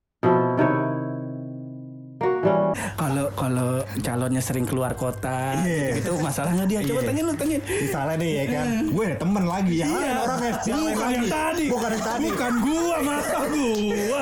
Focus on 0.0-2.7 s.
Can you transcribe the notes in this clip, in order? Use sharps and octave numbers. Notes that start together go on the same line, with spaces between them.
B2 F3 C4 E4
C3 D#3 E4 C#5
A#3 F#4
E3 G3 C#4